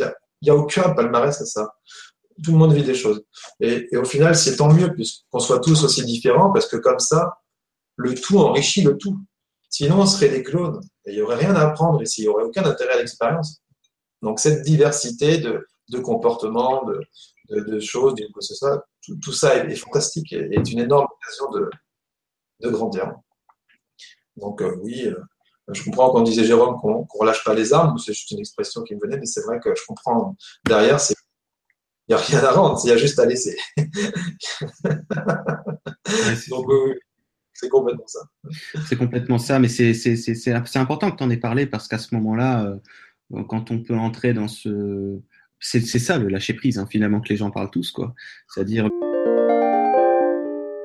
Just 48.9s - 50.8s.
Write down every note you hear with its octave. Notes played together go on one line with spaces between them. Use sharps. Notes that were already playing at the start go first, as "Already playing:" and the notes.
Already playing: F4
D4 D5
C5
A#3 A#4
D5
D4 F5
G5
G#4 G5
G5
C5
F4 D5
D4
G#4